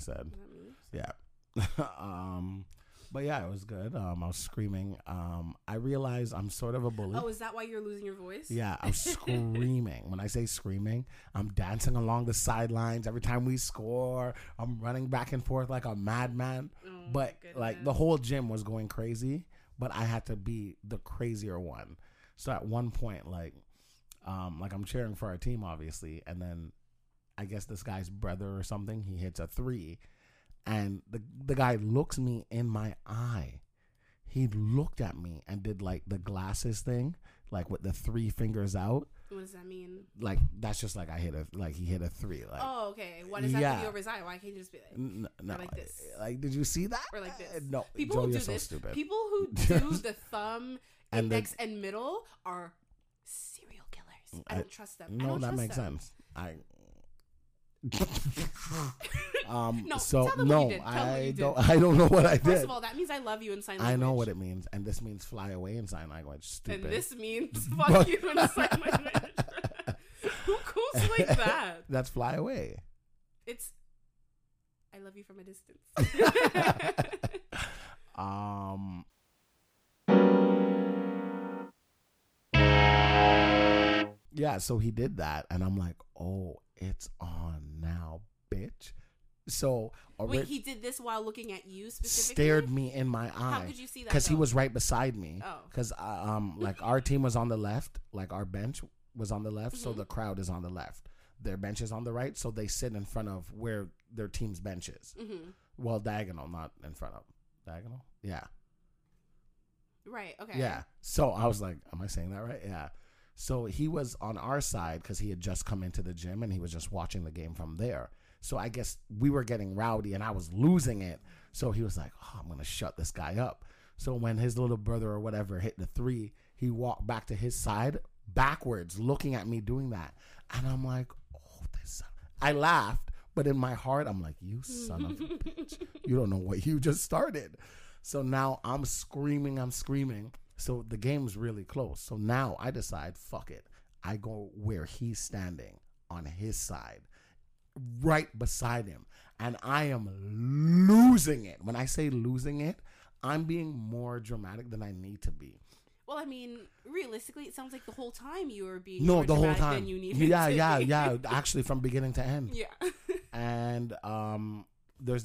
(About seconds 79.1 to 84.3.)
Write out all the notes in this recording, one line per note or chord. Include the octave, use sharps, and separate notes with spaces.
F#3 G3 A#3 B3 C#4
C#2 G#2 D#4 E4